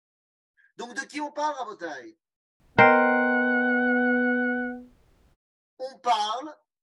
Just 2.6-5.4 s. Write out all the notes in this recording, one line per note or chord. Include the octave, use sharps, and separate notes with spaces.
B3 A#4 C5 D#5 F#5 G5 D7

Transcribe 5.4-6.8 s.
On parle